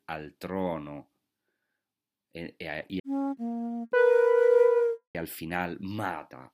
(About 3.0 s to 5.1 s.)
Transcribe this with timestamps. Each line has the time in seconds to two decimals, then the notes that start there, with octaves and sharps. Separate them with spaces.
3.06 C#4
3.38 A#3
3.93 A#4 B4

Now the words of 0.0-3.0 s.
al trono y, y